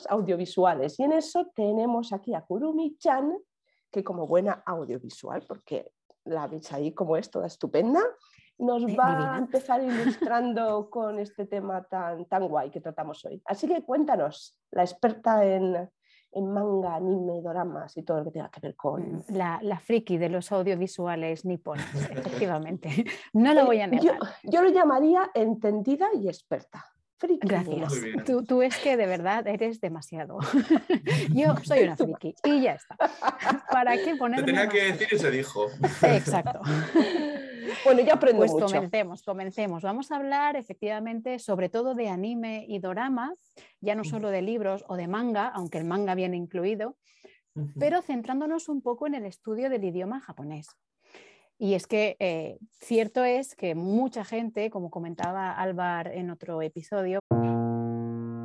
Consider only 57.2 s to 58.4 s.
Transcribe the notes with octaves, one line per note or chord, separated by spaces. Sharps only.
A#2